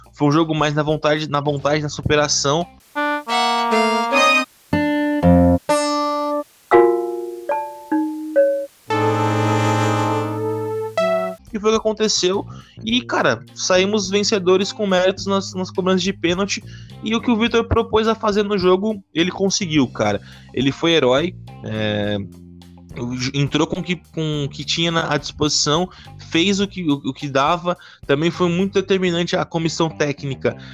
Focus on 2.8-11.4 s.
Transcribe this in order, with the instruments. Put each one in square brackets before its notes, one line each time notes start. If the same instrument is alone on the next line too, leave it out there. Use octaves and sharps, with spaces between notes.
[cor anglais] D4
[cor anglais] A#3 [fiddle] E5 F#5
[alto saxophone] A3 [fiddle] F5
[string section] C4 D#6 [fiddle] D4 D#5 [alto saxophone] C#5
[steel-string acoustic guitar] D4
F2
[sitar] D4
[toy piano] F4 F#4 A#4 F5 G#5 E6
D5 A5
D#4
C#5
[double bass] A2 [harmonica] C4 D4 G#4 [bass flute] D#4 [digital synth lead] A4
[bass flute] F#3 [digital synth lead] E5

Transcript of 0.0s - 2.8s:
Foi um jogo mais na vontade, na vontade, na superação.